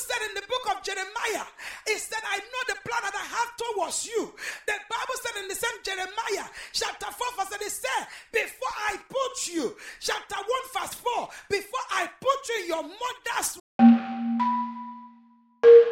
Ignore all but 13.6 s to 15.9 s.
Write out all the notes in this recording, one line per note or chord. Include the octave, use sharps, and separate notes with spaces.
A#3
B5
A#4